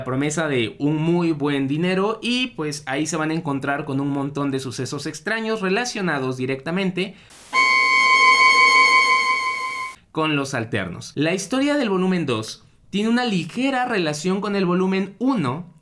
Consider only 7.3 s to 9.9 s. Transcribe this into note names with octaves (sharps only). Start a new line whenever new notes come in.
C6 C#7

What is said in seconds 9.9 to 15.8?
con los alternos. La historia del volumen 2 tiene una ligera relación con el volumen 1